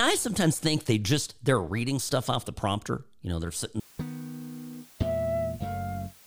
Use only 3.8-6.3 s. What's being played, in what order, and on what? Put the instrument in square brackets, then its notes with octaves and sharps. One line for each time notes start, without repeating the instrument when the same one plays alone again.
[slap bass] D#3 B3
[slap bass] E2 A#2 G#3 [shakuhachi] E5
[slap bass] F#1 F#2 A3 [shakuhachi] F5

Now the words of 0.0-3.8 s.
I sometimes think they just they're reading stuff off the prompter. You know, they're sitting